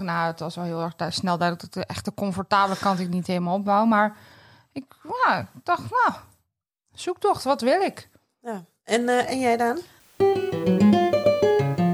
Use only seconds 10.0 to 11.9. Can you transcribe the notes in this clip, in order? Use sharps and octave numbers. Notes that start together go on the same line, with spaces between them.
G4
F#4
E3
F#3
G#3
F4
D5
D5
G#4
C#3
F3